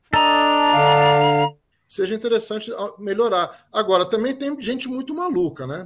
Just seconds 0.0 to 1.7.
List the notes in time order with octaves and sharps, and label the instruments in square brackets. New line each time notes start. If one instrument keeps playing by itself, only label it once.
[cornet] D4 [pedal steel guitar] A4 D#5 [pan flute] A#5
[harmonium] D3 F5